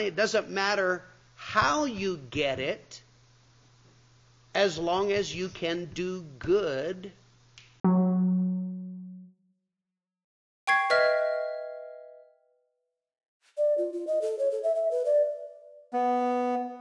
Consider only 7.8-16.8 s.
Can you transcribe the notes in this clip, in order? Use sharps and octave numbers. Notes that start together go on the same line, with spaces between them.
F#3
G5 C#6 G#6 C7
B4 D#5 E5 F6 B6
D5
F4
F4
D#5
A4
C#5
A4
E5
E5
B4
D5
B3